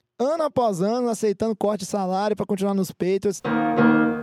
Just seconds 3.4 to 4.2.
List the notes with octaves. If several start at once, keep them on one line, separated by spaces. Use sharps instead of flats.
F2 D#3 A#3
F2 D#3 A#3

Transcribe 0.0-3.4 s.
ano após ano, aceitando corte de salário para continuar nos Patriots.